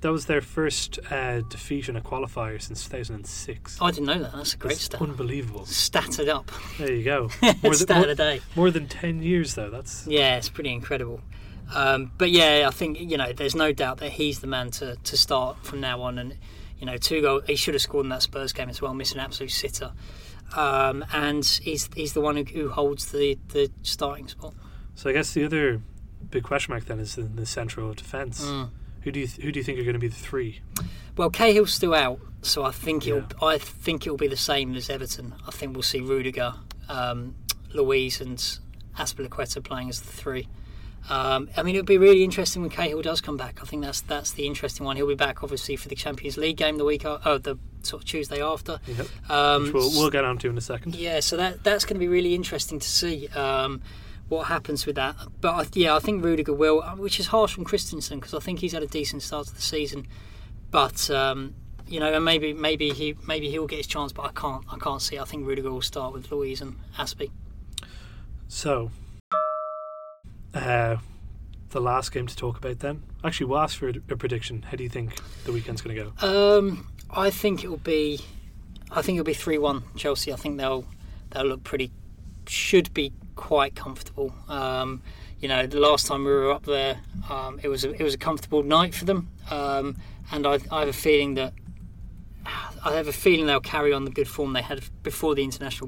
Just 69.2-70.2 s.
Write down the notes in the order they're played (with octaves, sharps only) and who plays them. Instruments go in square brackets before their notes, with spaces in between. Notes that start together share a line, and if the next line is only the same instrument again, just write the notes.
[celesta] D#5 D6 E6